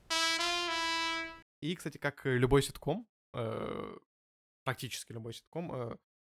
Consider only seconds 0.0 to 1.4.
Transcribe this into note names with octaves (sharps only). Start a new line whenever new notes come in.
E4
F4
E4